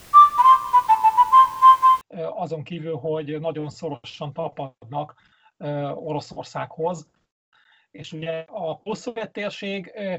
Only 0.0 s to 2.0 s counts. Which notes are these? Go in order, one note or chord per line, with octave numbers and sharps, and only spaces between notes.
D6
B5
C6
B5
A5
A5
B5
C6
C6
C6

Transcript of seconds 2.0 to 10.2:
azon kívül, hogy nagyon szorosan tapadnak e, Oroszországhoz. És ugye a posztszovjet térség